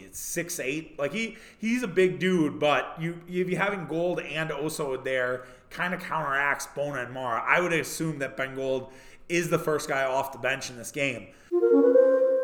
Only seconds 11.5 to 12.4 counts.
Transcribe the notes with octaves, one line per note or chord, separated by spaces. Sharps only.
F4
A#4
C#4
B4
C5